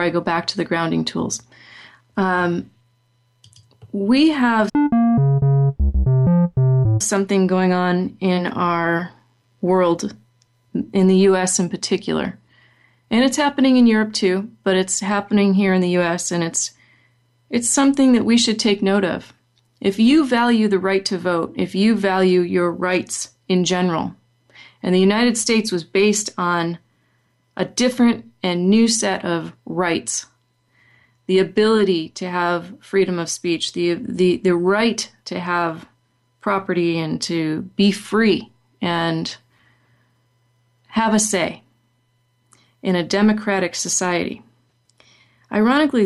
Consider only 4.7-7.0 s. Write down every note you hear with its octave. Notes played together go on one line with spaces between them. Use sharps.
D4
A#3
C#3
C#3
C#2
C2
C3
F3
C3
A2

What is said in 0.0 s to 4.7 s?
I go back to the grounding tools. Um, we have